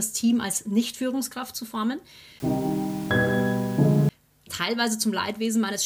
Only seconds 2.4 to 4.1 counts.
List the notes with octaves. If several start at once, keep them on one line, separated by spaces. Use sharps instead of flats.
C3 D#3 G3
B2 G3 B3 G#6
D3 F3 G#3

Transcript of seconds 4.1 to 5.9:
Teilweise zum Leidwesen meines